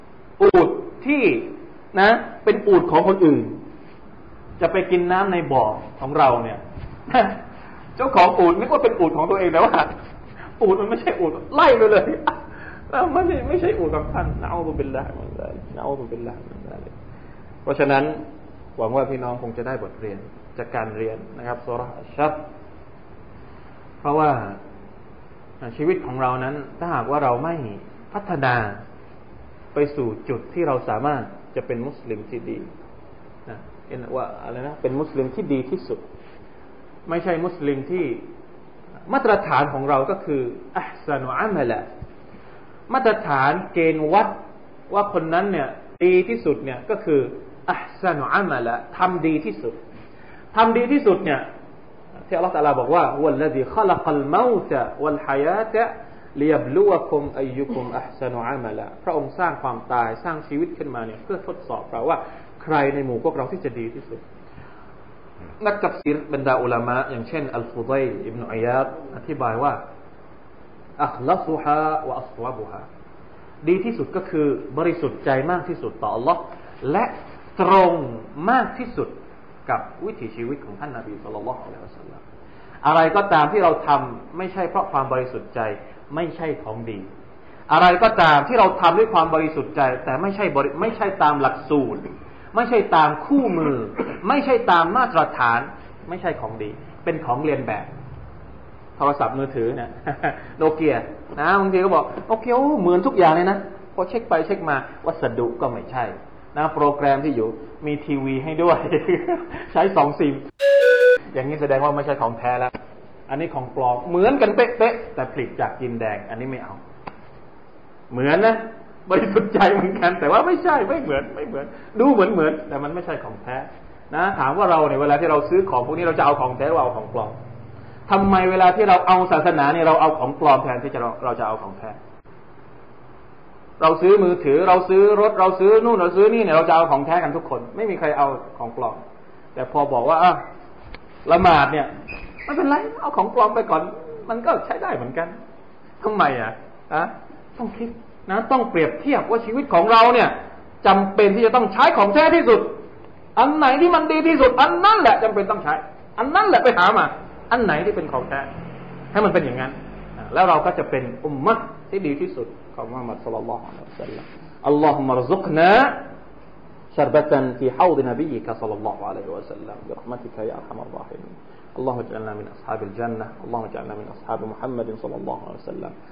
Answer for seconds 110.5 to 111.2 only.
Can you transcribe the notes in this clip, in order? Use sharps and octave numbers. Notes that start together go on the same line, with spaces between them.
C#5
B4
B4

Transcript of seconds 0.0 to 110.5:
อูดที่นะเป็นอูดของคนอื่นจะไปกินน้ำในบ่อของเราเนี่ยเจ้าของอูดไม่ว่าเป็นอูดของตัวเองแต่ว่าอูดมันไม่ใช่อูดไล่ไปเลยไม่ใช่ไม่ใช่อูดของท่านนาอุบิลละมันเลยนาอุบิลละมันเลยเพราะฉะนั้นหวังว่าพี่น้องคงจะได้บทเรียนจากการเรียนนะครับสุรชัดเพราะว่าชีวิตของเรานั้น ถ้าหากว่าเราไม่พัฒนาไปสู่จุดที่เราสามารถจะเป็นมุสลิมที่ดีนะเอ็นว่าอะไรนะเป็นมุสลิมที่ดีที่สุดไม่ใช่มุสลิมที่มาตรฐานของเราก็คืออัลสนุอัมละมาตรฐานเกณฑ์วัดว่าคนนั้นเนี่ยดีที่สุดเนี่ยก็คืออัลสนุอัมละทำดีที่สุดทำดีที่สุดเนี่ยที่อัลลอฮฺตะลาบอกว่าวัลลดีขลักัลมาตะวัลฮายาตะลียบลูวคุมอายุคุมอัพสนุอามาละพระองค์สร้างความตายสร้างชีวิตขึ้นมาเนี่ยเพื่อทดสอบเราว่าใครในหมู่พวกเราที่จะดีที่สุดนักตัฟซีรบรรดาอุลามะอย่างเช่นอัลฟุดัยอิบนุอัยาดอธิบายว่าอัคลัสุฮาและอัสวาบุฮาดีที่สุดก็คือ บริสุทธิ์ใจมากที่สุดต่อ Allah และตรงมากที่สุดกับวิถีชีวิตของท่านนาบีสุลต่านละอัลลอฮฺสัลลัมอะไรก็ตามที่เราทำไม่ใช่เพราะความบริสุทธิ์ใจไม่ใช่ของดีอะไรก็ตามที่เราทำด้วยความบริสุทธิ์ใจ แต่ไม่ใช่บริไม่ใช่ตามหลักสูตรไม่ใช่ตามคู่มือไม่ใช่ตามมาตรฐานไม่ใช่ของดีเป็นของเรียนแบบโทรศัพท์มือถือเนี่ยโนเกียนะบางทีก็บอกโอเคเหมือนทุกอย่างเลยนะพอเช็คไปเช็คมาวัสดุก็ไม่ใช่นะโปรแกรมที่อยู่มีทีวีให้ด้วยใช้สองซิม